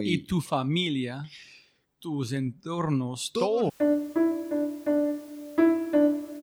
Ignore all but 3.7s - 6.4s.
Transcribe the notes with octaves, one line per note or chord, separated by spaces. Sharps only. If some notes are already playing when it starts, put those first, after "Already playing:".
D4
E4
D4
D4
E4
D4